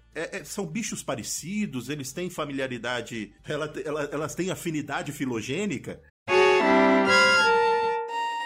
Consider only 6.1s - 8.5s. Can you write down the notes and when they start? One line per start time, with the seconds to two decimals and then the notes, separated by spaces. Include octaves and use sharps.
6.28 F#4 G#4 C#5 G#5 A5
6.62 G3 C4 D4 E4
7.07 C5 B5 F6 G#6
7.38 A#4 A5
8.10 A#5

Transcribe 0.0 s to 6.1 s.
É, é, são bichos parecidos? Eles têm familiaridade? Ela, ela, elas têm afinidade filogênica?